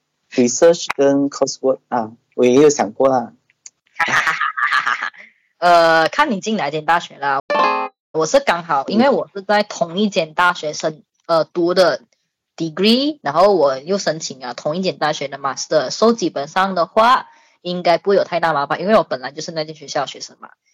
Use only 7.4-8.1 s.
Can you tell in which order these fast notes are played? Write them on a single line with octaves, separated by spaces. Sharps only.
D5 A3 C4 G#4